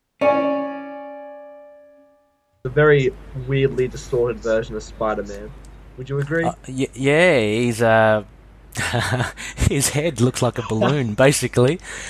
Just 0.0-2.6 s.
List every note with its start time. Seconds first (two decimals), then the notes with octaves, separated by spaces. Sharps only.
0.21 C#4 D5 G#5